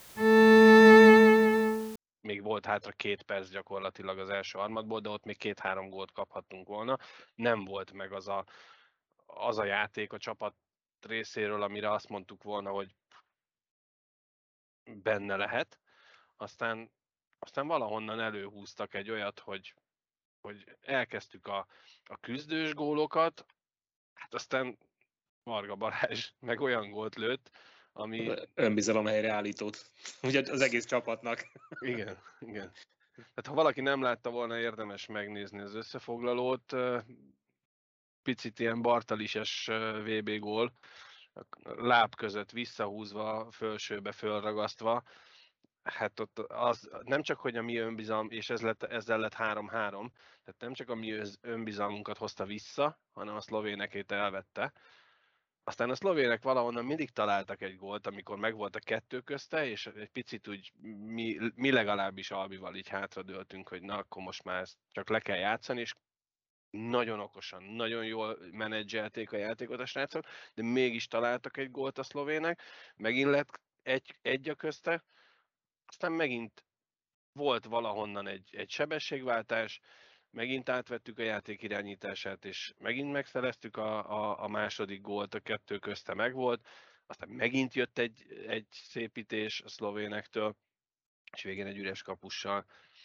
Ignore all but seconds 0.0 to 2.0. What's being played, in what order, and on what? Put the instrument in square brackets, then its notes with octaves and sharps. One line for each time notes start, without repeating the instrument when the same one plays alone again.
[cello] A3 A4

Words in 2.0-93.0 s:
még volt hátra két perc gyakorlatilag az első harmadból, de ott még két-három gólt kaphattunk volna. Nem volt meg az a, az a játék a csapat részéről, amire azt mondtuk volna, hogy benne lehet. Aztán, aztán valahonnan előhúztak egy olyat, hogy, hogy elkezdtük a, a küzdős gólokat, hát aztán Marga Balázs meg olyan gólt lőtt, ami... Önbizalom helyreállítót, ugye az egész csapatnak. Igen, igen. Tehát ha valaki nem látta volna, érdemes megnézni az összefoglalót. Picit ilyen Bartalises VB gól, láb között visszahúzva, fölsőbe fölragasztva. Hát ott az nem csak, hogy a mi önbizalm, és ez lett, ezzel lett 3-3, tehát nem csak a mi önbizalmunkat hozta vissza, hanem a szlovénekét elvette. Aztán a szlovének valahonnan mindig találtak egy gólt, amikor megvolt a kettő közte, és egy picit úgy mi, mi legalábbis Albival így hátradőltünk, hogy na, akkor most már ezt csak le kell játszani, és nagyon okosan, nagyon jól menedzselték a játékot a srácok, de mégis találtak egy gólt a szlovének, megint lett egy, egy a közte, aztán megint volt valahonnan egy, egy sebességváltás, megint átvettük a játék irányítását, és megint megszereztük a, a, a második gólt, a kettő közte megvolt, aztán megint jött egy, egy szépítés a szlovénektől, és végén egy üres kapussal.